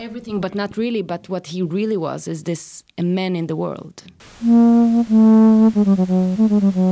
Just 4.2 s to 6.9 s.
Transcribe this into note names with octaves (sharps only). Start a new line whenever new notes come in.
A#3
A3
G#3
G3
F#3
F#3
A3
G#3
G3
F#3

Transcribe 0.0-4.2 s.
Everything, but not really. But what he really was is this a man in the world.